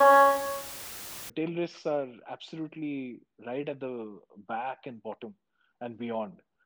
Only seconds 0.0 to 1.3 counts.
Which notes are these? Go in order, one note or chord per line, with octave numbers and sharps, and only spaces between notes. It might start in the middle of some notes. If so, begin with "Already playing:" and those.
Already playing: C#4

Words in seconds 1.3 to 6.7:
tail risks are absolutely right at the back and bottom and beyond.